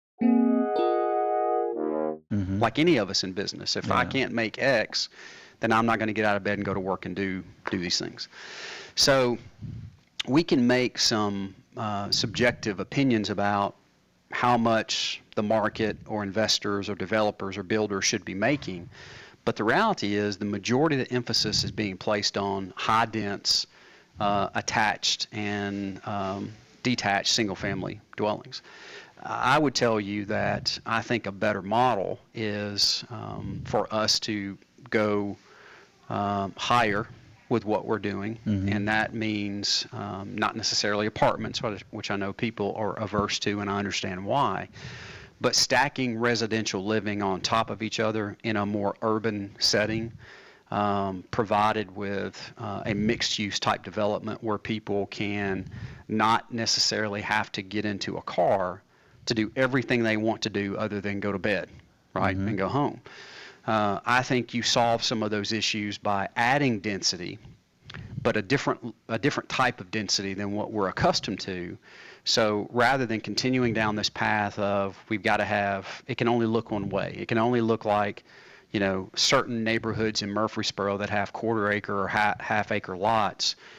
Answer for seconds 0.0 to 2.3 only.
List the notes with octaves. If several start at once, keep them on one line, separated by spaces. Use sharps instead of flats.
A#3 C4 G#4 D#5 F#5
F4 A#4
D#2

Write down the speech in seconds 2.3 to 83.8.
Mhm. Like any of us in business, if I can't make X, then I'm not going to get out of bed and go to work and do do these things. So we can make some uh, subjective opinions about how much the market or investors or developers or builders should be making. But the reality is the majority of the emphasis is being placed on high dense uh, attached and um, detached single family dwellings. I would tell you that I think a better model is um, for us to go um, higher with what we're doing, Mhm. and that means um, not necessarily apartments, which I know people are averse to, and I understand why, but stacking residential living on top of each other in a more urban setting, um, provided with uh, a mixed-use type development where people can not necessarily have to get into a car to do everything they want to do other than go to bed, right, and go home. Uh, I think you solve some of those issues by adding density, but a different a different type of density than what we're accustomed to. So rather than continuing down this path of we've got to have it can only look one way. It can only look like you know certain neighborhoods in Murfreesboro that have quarter acre or ha- half acre lots.